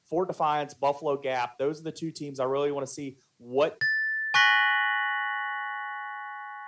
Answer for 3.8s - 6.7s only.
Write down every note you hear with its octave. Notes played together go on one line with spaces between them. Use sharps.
A6
G#5 C#6 F#6 A#6 B6 F#7